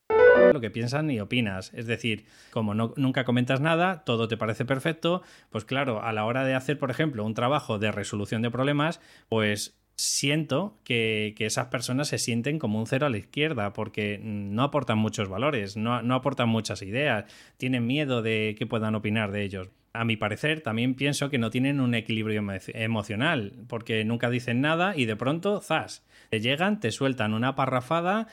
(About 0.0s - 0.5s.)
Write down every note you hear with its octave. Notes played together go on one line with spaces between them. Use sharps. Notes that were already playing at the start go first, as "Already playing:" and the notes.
A4
B4
C#5
F#3 B3 D5